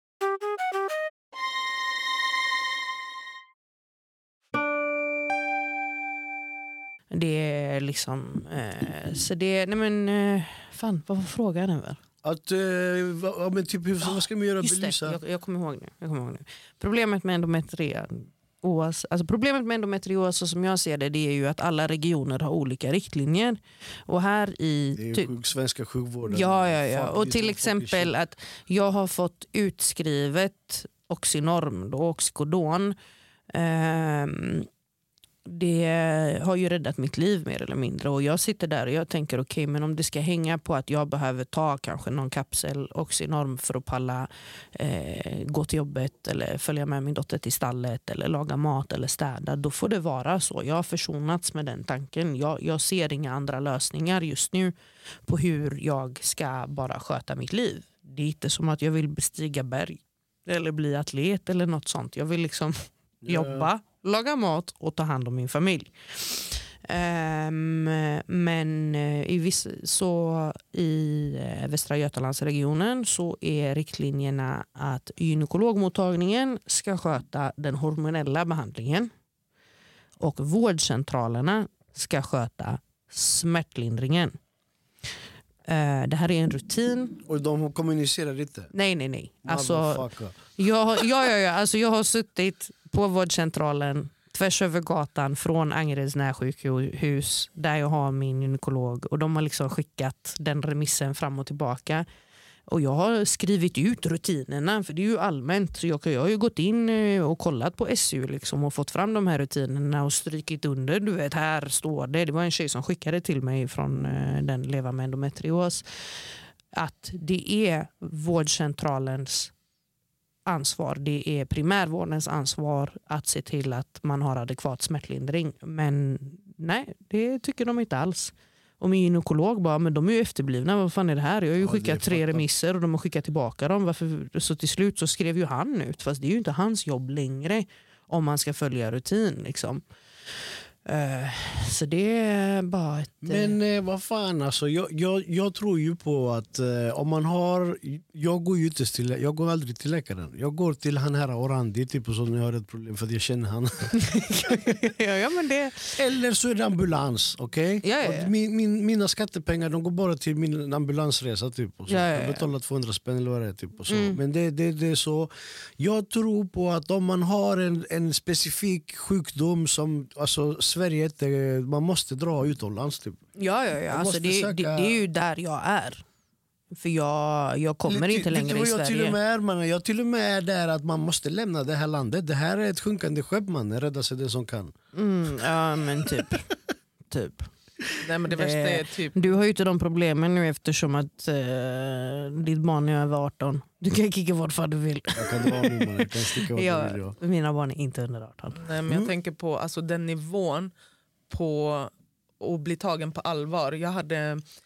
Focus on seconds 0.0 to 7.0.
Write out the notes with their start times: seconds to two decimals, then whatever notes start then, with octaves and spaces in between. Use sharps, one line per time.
0.21 G4
0.41 G#4
0.58 F#5
0.73 G4
0.89 D#5
1.36 C6 A#6
4.54 D4 D7
5.30 G5